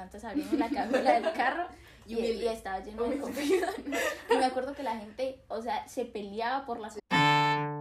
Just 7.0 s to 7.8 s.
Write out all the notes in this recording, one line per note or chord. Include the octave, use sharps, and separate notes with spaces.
D3 A4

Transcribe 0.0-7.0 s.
Antes abrimos la cajuela del carro y, Y y estaba lleno de comida. Y me acuerdo que la gente, o sea, se peleaba por la Sí.